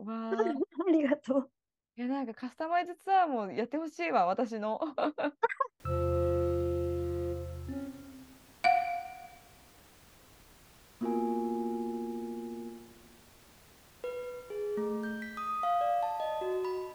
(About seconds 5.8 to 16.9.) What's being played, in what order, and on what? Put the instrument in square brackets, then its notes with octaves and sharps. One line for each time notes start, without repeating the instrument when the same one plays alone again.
[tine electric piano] E2 C3 E6 [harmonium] F3
[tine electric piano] C4 [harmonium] C#4
[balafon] F5 F#5
[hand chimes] A#3 B3 F4 F#4 A#4 G#5
B4
G#4
A3
G6
B6
D#6
F5
D5
A5
D#5
F#4
B5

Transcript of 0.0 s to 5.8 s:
わあ。いありがとう。や、なんかカスタマイズツアーもやってほしいわ、私の。